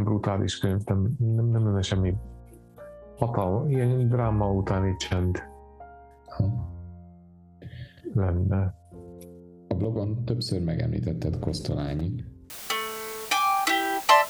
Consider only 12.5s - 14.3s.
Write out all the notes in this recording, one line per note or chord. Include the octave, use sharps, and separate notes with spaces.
A3
G5 G#5 D6
E4 G4
D5 E5 A5 C6